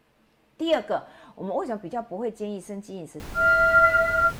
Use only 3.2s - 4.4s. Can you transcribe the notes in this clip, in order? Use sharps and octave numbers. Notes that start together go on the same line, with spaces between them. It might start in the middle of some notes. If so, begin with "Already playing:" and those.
E5 F6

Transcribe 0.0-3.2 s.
第二个，我们为什么比较不会建议生机饮食？